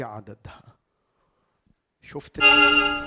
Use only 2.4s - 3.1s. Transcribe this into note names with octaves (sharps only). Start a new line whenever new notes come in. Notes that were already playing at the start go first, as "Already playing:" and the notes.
Already playing: D4 G#4 F6